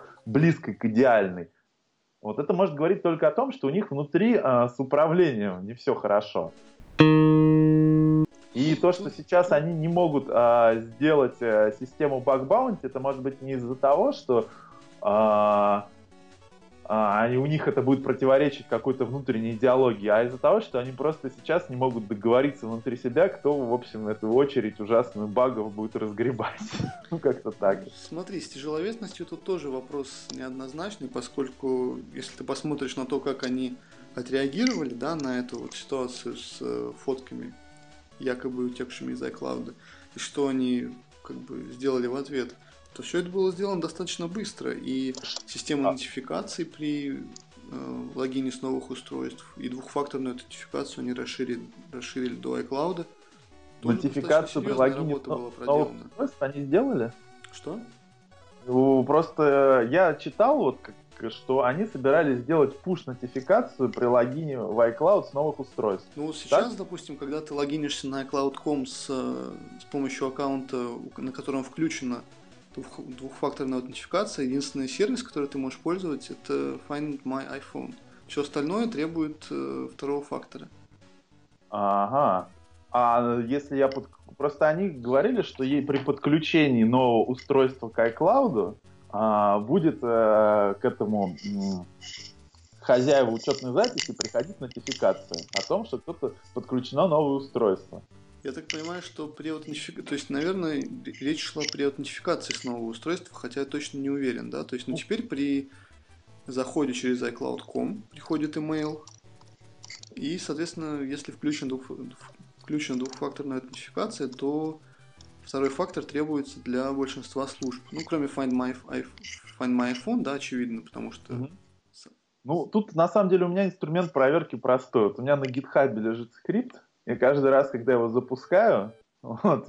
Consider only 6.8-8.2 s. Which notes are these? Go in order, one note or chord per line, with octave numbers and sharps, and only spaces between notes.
D#3